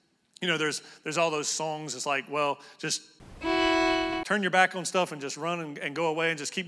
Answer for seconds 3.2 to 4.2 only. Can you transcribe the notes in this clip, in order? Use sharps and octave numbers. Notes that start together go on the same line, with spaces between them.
E4 F#4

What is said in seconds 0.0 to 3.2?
you know, there's, there's all those songs. It's like, well, just